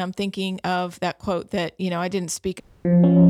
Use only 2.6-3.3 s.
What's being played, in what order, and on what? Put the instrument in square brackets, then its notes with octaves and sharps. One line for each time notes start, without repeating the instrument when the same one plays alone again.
[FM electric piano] F3
C#4